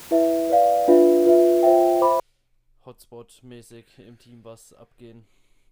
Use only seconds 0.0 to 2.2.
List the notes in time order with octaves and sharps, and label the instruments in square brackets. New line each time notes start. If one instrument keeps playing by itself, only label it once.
[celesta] E4 B4 E5
B4 D5 F5
D4 F4 B4 E5
F4 B4 E5
F4 C5 E5 G5
C5 E5 B5 D6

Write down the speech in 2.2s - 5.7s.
Hotspot-mäßig im Team was abgehen.